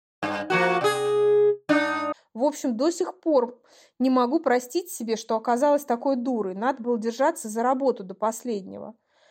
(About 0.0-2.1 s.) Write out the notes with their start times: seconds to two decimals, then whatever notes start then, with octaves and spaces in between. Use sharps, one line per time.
0.23 G2
0.50 F3 A#3 F#4
0.81 C3 G#4
1.69 G#2 D4 D#4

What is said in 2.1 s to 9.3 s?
В общем, до сих пор не могу простить себе, что оказалась такой дурой. Надо было держаться за работу до последнего.